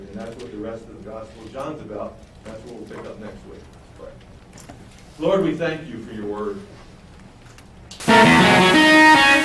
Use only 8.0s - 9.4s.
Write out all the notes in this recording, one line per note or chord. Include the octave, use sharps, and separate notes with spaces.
A3 A#4
E2
F#3 G#3
F#3
D#4
C#4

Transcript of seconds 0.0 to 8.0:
And that's what the rest of the Gospel of John's about. That's what we'll pick up next week. Lord, we thank you for your word.